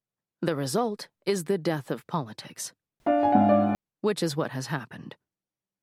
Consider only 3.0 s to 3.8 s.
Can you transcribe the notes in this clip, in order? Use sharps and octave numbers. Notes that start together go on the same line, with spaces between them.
D4 F5
G#5
G#2 F#5
F5
D5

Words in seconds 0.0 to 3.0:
The result is the death of politics,